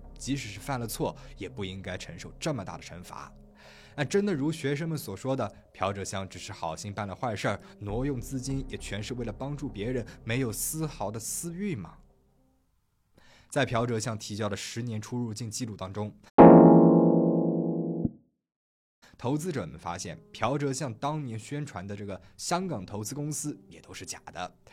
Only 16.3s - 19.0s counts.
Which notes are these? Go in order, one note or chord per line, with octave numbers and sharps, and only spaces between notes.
E3 F3 G#3 A#3 C4 C#4